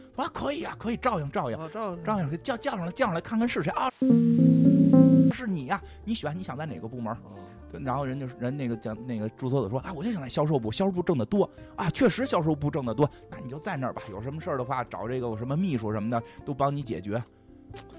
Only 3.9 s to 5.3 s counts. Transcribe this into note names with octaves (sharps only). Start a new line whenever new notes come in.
C4
E3 A#3
E3 C4
G3 C#4
E3 C4